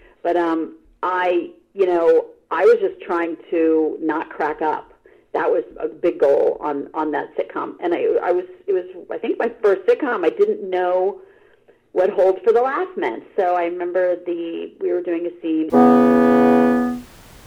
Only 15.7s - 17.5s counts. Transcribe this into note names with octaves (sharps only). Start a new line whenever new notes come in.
C#3 E3 B3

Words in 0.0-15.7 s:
But um, I, you know, I was just trying to not crack up. That was a big goal on on that sitcom. And i i was it was i think my first sitcom. I didn't know what hold for the laugh meant so i remember the we were doing a scene